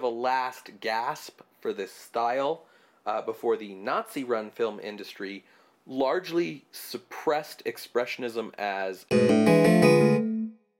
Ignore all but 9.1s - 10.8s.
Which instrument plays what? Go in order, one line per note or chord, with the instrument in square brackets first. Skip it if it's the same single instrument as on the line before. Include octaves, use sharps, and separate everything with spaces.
[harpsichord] G#2 B2 [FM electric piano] A3
[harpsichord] A2 [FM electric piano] D4
[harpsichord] E3 G#3 [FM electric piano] D4
[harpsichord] F3 A3 [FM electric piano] F4
[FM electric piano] D3 [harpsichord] G#3 B3
[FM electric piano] A3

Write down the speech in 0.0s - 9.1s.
a last gasp for this style uh, before the Nazi run film industry largely suppressed expressionism as